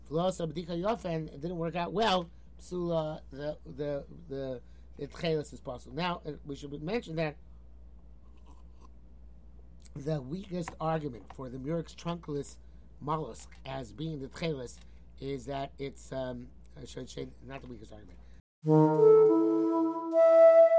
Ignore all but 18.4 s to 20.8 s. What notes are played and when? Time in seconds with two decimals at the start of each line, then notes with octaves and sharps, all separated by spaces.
18.64 D#3
18.96 A4
19.27 E4
20.13 E5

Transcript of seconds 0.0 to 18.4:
And It didn't work out well. Psula, the the the the is possible. Now uh, we should mention that the weakest argument for the Murex trunculus mollusk as being the tchelis is that it's um, I should say not the weakest argument